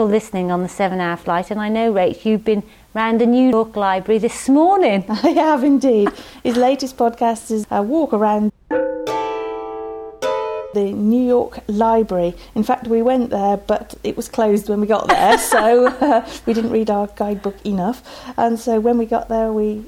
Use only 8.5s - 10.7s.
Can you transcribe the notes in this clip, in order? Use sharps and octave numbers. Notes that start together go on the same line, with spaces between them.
D#4 B4 C5
E4 G4 A4
A4 B4 C5 D#5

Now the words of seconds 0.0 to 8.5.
listening on the seven hour flight, and I know, Rach, you've been round the New York Library this morning. I have indeed. His latest podcast is a walk around